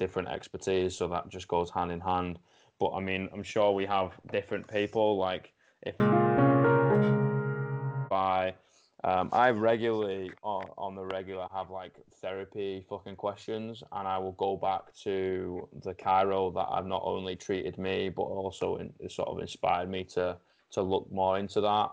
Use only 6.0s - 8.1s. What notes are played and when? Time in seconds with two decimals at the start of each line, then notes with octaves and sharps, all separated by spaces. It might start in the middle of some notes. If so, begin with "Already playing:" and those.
Already playing: A#2 C#3 G#3
6.12 F4
6.37 C3 C#4
6.64 A#4
6.90 G#3